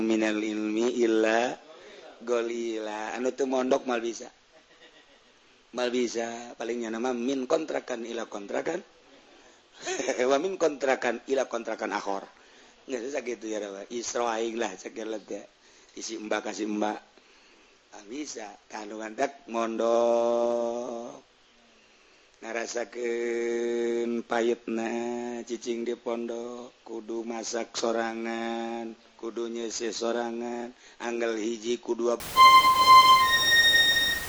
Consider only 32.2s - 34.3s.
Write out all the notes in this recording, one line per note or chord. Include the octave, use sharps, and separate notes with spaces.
C6
C6
A#6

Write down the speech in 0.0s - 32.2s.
minal ilmi illa golila anu teu mondok mal bisa? Mal bisa palingnya nama min kontrakan ila kontrakan. Wa min kontrakan ila kontrakan akhor. gitu ya Rawa. Isra aing lah cek ya. Isi mbak kasih mbak. Ah, bisa kandungan dak mondok. Ngarasakeun payetna cicing di pondok, kudu masak sorangan, kudu nyese sorangan, anggel hiji ku dua